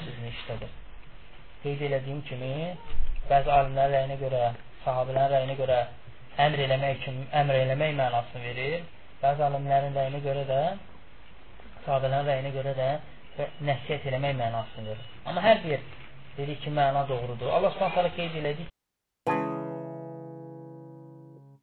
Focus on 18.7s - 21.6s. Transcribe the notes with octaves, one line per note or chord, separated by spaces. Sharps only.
C#3 E3 G#3 G#4 B4 A5 C6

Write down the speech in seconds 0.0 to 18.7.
sözünü işlədir. Qeyd elədiyim kimi, bəzi alimlərin rəyinə görə, sahabələrin rəyinə görə əmr eləmək kimi əmr eləmək mənasını verir. Bəzi alimlərin rəyinə görə də sahabələrin rəyinə görə də nəsihət eləmək mənasını verir. Amma hər bir dedik ki, məna doğrudur. Allah Subhanahu qeyd elədi